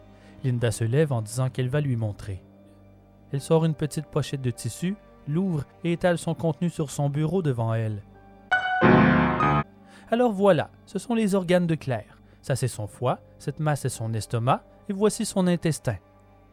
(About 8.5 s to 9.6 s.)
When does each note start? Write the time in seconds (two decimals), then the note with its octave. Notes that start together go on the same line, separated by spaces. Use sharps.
8.52 F#5 F#6
8.81 D2 G#2 B2 F3 C5
9.40 D2 D#6